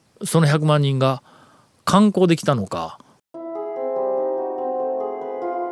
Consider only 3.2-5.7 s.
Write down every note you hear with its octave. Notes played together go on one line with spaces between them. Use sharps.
E4
G#4
C4
G3
D#4
F#4
C4
A3
G#4
B4
F4